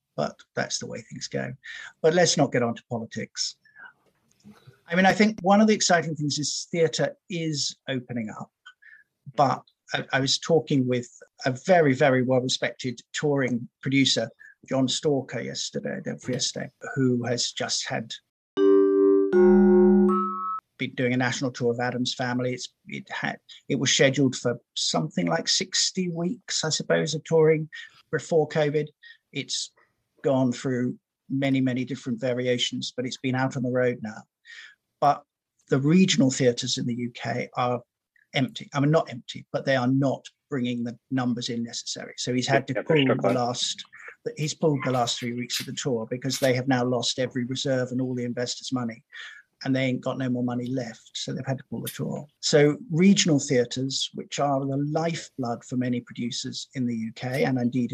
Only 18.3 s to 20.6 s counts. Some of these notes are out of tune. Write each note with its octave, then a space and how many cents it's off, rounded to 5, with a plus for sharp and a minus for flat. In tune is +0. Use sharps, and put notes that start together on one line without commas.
D4 +0 G4 +0
G3 +35 F#4 -40
C#6 +0 E6 -30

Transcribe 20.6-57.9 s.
been doing a national tour of Addams Family. It's it had it was scheduled for something like 60 weeks, I suppose, of touring before COVID. It's gone through many, many different variations, but it's been out on the road now. But the regional theatres in the UK are empty. I mean, not empty, but they are not bringing the numbers in necessary. So he's had to pull the last. He's pulled the last three weeks of the tour because they have now lost every reserve and all the investors' money, and they ain't got no more money left. So they've had to pull the tour. So regional theatres, which are the lifeblood for many producers in the UK and indeed